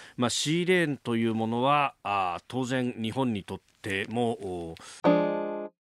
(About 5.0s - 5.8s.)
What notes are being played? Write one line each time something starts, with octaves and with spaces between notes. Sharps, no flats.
F3 G#3 D4